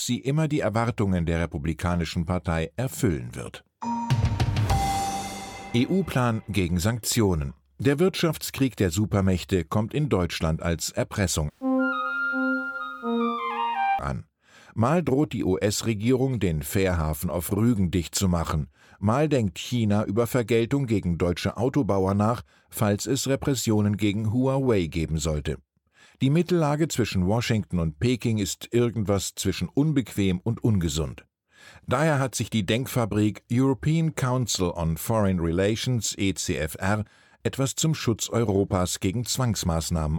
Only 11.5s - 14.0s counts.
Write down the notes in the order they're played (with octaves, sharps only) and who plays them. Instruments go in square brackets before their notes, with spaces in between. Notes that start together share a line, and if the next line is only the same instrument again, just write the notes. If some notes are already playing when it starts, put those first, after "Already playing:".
[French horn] C4
[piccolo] F6
D#6
F6
[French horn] C4
[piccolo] F6
D#6
[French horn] A#3 [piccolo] D#6
[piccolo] D6
C6
G#5
A#5
G5